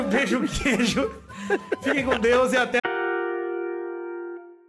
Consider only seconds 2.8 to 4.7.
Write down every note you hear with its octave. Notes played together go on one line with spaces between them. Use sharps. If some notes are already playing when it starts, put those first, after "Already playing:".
F4 G4 A#4 F#5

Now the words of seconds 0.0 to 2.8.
Um beijo, um queijo. Fiquem com Deus e até